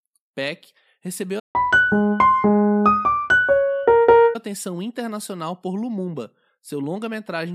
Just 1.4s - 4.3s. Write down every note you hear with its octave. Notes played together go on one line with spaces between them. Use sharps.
B5
F#6
G#3
C6
G#3
D#6
D6
F#6
C#5
A#4
A#4